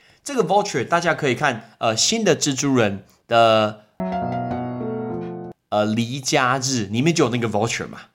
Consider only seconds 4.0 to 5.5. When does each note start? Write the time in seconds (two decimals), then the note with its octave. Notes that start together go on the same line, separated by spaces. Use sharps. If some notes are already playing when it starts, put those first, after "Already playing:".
Already playing: F#3 E5
4.12 F5
4.22 B2
4.32 F5
4.51 B2 F#5
4.80 A3
5.10 F3